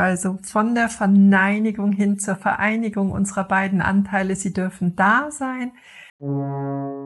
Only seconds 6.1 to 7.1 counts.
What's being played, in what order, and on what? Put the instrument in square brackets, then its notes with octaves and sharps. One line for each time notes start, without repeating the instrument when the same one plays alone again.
[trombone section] C#3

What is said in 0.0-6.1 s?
Also von der Verneinigung hin zur Vereinigung unserer beiden Anteile. Sie dürfen da sein.